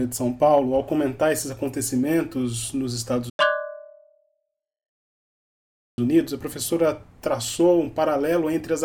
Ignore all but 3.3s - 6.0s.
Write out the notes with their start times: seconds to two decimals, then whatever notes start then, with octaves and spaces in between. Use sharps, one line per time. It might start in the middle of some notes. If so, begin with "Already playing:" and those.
3.39 D5 D#5 C6 D6 F#6 G#6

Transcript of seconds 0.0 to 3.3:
de São Paulo, ao comentar esses acontecimentos nos Estados